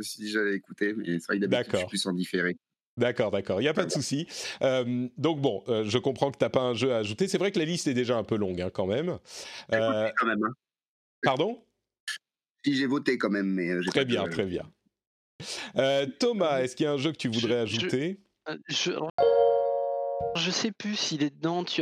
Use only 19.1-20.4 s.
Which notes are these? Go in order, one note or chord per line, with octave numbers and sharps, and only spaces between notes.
A#4 C#5 F5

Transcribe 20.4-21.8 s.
je sais plus s'il est dedans. Tu